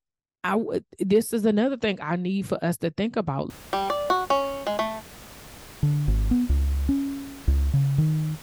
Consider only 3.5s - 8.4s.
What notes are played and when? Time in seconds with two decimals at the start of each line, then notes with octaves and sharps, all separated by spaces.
3.73 G3
3.90 D5
4.10 F#4
4.30 C#4
4.67 G#3
4.79 A3
5.83 D3
6.08 G#1
6.31 B3
6.49 C#2
6.89 C#4
7.48 C#2
7.74 C#3
7.98 D#3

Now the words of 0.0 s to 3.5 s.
I would this is another thing I need for us to think about.